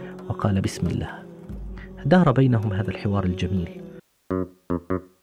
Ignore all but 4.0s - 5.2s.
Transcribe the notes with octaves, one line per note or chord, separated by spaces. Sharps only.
F#2
F2
F#2